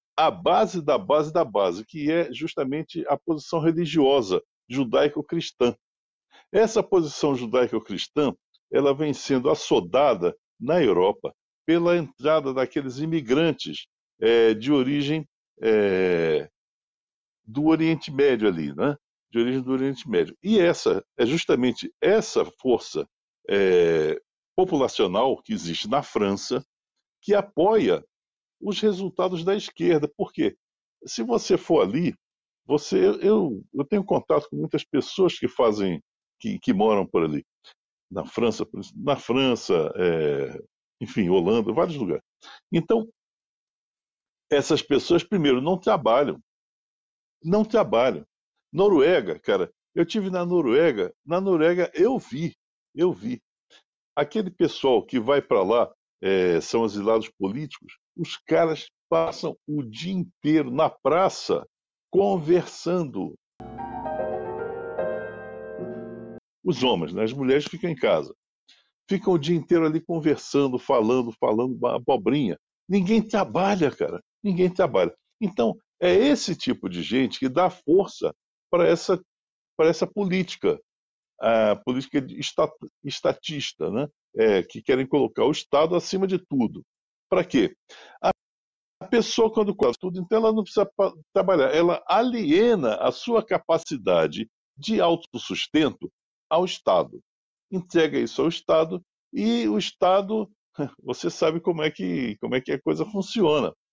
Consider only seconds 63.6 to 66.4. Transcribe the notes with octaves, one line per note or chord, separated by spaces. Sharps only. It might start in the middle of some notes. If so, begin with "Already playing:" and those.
Already playing: C2 A#2 A3 F#5
G5 A#5
F#5 A5
D#5 G5
A2 F#3 A3 C5 D#5
F#4
F#4 A4
G4 A#4
A2 F#3 A3 C5 D#5
A#2 F#3 A3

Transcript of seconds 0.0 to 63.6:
a base da base da base, que é justamente a posição religiosa judaico-cristã. Essa posição judaico-cristã, ela vem sendo assodada na Europa pela entrada daqueles imigrantes é, de origem é, do Oriente Médio ali, né? De origem do Oriente Médio. E essa é justamente essa força é, populacional que existe na França que apoia os resultados da esquerda. Por quê? Se você for ali, você, eu, eu tenho contato com muitas pessoas que fazem, que, que moram por ali, na França, na França, é, enfim, Holanda, vários lugares. Então, essas pessoas, primeiro, não trabalham, não trabalham. Noruega, cara, eu tive na Noruega, na Noruega eu vi, eu vi aquele pessoal que vai para lá é, são exilados políticos, os caras passam o dia inteiro na praça conversando.